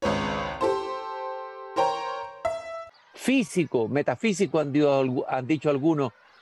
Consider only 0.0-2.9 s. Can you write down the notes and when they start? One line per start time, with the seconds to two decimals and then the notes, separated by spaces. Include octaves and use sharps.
0.02 G#1 C#2 B4 C#5
0.61 G4 A4 C5
1.76 A#4 C5 C#5 G5 A#5
2.45 E5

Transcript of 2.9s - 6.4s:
físico, metafísico, han, dicho algunos,